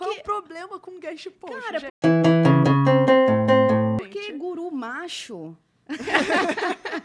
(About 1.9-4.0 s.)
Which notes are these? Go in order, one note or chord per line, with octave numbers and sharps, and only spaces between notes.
E3
E3
C#3
C#3
C4
C4
A2
C4
A2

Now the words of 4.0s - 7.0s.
porque guru macho...